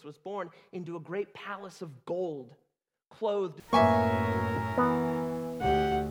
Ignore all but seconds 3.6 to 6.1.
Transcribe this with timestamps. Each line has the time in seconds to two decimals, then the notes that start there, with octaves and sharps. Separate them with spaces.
3.73 F#2 A2 A#3 A#4 B4 E5 G#5 C#6
4.78 E3 B3
5.61 D2 G4 F#5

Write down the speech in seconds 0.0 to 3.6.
was born into a great palace of gold, clothed